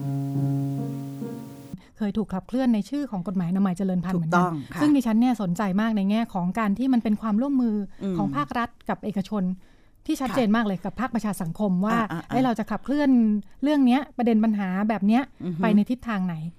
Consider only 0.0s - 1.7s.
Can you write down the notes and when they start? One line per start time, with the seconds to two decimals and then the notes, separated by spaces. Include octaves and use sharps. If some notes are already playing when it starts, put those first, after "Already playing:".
Already playing: C#3
0.35 C#3
0.78 A#3
1.21 A#3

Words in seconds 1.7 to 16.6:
เคยถูกขับเคลื่อนในชื่อของกฎหมายอนามัยเจริญพันธุ์ถูเหกมือนกัต้นองค่ะซึ่งดิฉันเนี่ยสนใจมากในแง่ของการที่มันเป็นความร่วมมืออมของภาครัฐกับเอกชนที่ชัดค่ะเจนมากเลยกับภาคประชาสังคมว่าอ่าอ่าอ่าเอ้ยเราจะขับเคลื่อนเรื่องเนี้ยประเด็นปัญหาแบบเนี้ยอือฮึไปในทิศทางไหน